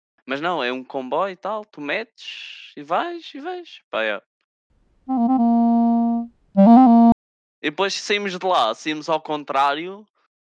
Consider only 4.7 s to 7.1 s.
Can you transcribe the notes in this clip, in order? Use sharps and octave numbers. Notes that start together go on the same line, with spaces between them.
C4
A#3
C4
A#3
G3
A#3
C4
A#3